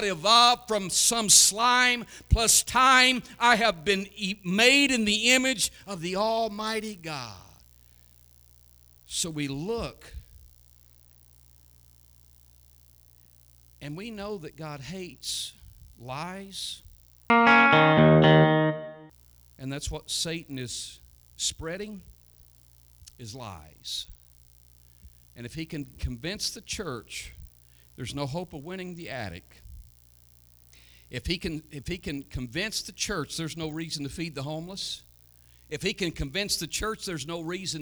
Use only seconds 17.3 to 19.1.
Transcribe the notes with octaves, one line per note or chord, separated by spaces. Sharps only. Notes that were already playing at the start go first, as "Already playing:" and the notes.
Already playing: A#3
C#4
D#3
D#2
D#3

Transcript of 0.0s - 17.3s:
evolved from some slime plus time. I have been made in the image of the Almighty God. So we look and we know that God hates lies,